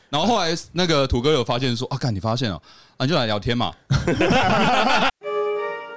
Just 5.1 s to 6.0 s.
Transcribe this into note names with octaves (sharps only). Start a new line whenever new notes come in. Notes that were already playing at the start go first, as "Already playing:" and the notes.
G#4 D5
A#4